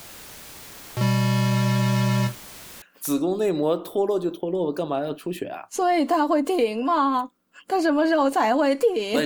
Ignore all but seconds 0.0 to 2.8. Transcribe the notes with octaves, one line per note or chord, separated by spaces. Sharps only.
B2 G3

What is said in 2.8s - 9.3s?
子宫内膜脱落就脱落，我干嘛要出血啊？所以它会停吗？它什么时候才会停？